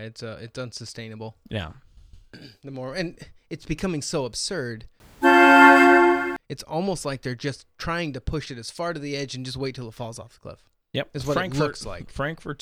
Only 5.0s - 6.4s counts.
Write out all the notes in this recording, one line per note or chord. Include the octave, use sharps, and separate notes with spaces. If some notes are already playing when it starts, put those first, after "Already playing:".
C#4 F4 A5 G6